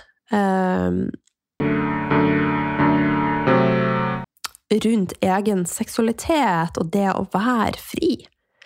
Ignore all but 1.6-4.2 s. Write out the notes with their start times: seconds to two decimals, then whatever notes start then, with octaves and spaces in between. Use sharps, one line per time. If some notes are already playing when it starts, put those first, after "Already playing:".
Already playing: F#2 D3 A3
2.10 F#2 D3 A3
2.79 F#2 D3 A3
3.47 C3 F#3 A3 C4